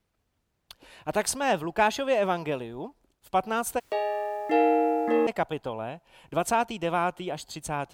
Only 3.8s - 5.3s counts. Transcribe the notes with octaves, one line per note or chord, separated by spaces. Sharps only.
G#4 D#5 G#5
D#4 A#4 F5 G#5
A#3 D#4 A#4 C#5 G#5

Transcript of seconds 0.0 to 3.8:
A tak jsme v Lukášově evangeliu v 15.